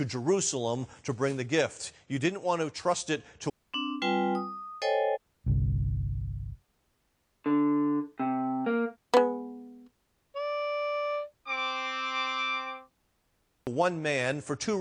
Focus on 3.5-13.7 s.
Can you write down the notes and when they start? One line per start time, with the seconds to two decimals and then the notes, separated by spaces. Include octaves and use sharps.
3.74 C4 D4
4.02 G3 C4 F4 B4 G5 G#5
4.35 D#6
4.82 A4 C5 C#5 D#5 G5 G#5
5.46 G1 C2
7.46 D3
8.20 C3
8.66 A#3
9.14 G#3 B3
10.36 D5
11.48 C4 D6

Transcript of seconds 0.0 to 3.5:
Jerusalem to bring the gift. You didn't want to trust it to